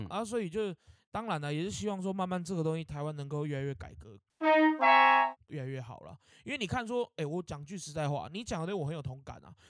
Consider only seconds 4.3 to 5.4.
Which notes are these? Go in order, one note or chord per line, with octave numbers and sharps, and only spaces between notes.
D#4
C4 C5 E5 G#5 A#5 C#6